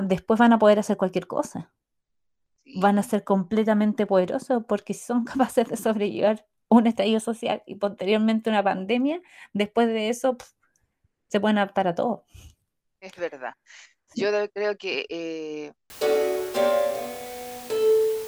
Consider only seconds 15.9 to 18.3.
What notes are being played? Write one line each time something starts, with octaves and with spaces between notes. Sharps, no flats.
C#4 E4 F#4 G#4 A4 D5
A#3 C4 G4 C#5 D5 F5
B3
A4